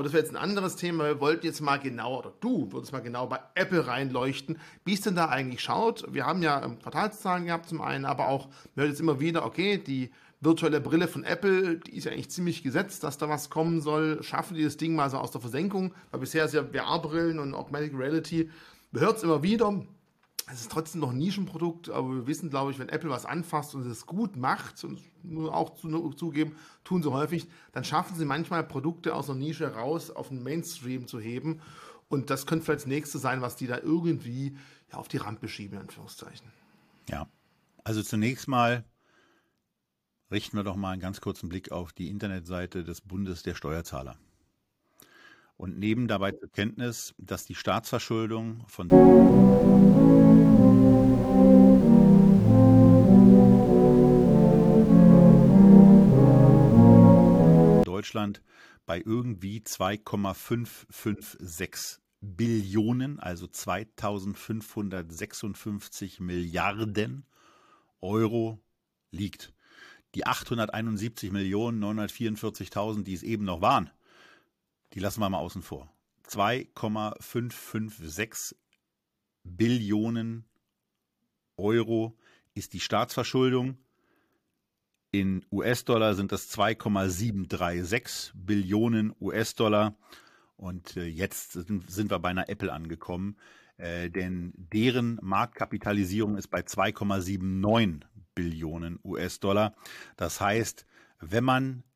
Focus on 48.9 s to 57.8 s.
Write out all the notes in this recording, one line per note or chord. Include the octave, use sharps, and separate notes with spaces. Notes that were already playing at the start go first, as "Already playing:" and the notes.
Already playing: D#3 F#3 A#3 C#4
C3 E3 G3 B3
E3 A3 C#4
A#2 G3 C4
B2 G3 C4
E3 G3 A#3
A2 F3 A3 C4
B2 G3 B3
D3 F#3 B3
D3 F3 A3
C#3 F3 A3 C#4
E3 G3 A#3
C3 D#3 G#3 C#4
A2 F3 A#3 C#4
E3 G#3 B3